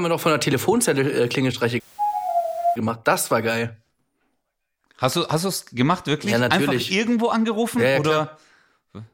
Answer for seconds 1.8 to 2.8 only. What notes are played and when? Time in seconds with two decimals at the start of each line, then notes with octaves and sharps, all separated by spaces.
1.98 G#5
2.12 F#5
2.26 F5
2.41 E5
2.55 F5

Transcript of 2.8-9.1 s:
gemacht. Das war geil. Hast du hast es gemacht, wirklich? Ja, natürlich. Einfach irgendwo angerufen? Ja, ja, oder? klar.